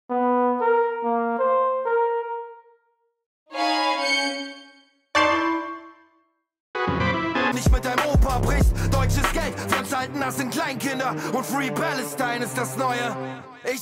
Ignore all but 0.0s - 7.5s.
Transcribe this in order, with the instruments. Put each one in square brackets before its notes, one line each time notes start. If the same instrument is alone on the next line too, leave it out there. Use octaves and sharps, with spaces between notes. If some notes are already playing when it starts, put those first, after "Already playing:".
[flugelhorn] B3
A#4
A#3
C5
A#4
[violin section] D#4 C#5 F5 G#5 B5
C#4 G6 C#7
[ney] D#4 [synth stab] D5 A5 C6 [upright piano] C#6 G6 C7
[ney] E4
[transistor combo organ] F#4 G#4 B4
F2 C#3 F#3
A#2 C5 B5 D6
E4
B3 C#4 G#4 C5 G#5 A5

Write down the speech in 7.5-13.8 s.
nicht mit deinem Opa brichst. Deutsches Geld halten das sind Kleinkinder. Und Free Palestine ist das Neue. Ich